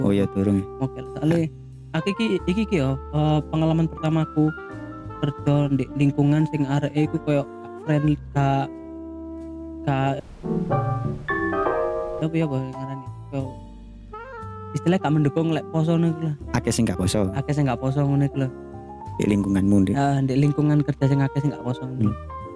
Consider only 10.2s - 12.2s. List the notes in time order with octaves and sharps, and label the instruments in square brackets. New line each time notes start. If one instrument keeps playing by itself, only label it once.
[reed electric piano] E3 F#3 A3 A#3
A#2 C#3 C#4 D5 G5 D6
D2
F#2 E4 G4 C#6 A6
D4 G4 E5 D#6 G6
F4 A#4 C5 D#5 G#5 D6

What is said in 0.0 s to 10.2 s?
oh iya turun. Mokel. Soalnya aku iki iki iki yo eh, pengalaman pertamaku kerja di lingkungan sing areke iku koyo friendly ka ka